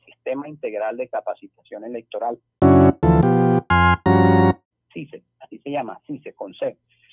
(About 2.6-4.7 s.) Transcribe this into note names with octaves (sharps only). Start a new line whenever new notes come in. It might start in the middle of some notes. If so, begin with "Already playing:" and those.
F#2 C#3 C#4 D4 E4 F#4
D2 E3 F3 A4
B2 F3 G4
F2 G#5 C6 F6
G2 F3 C#4 F#4 A#5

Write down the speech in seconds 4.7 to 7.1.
CICE, así se llama, CICE con C.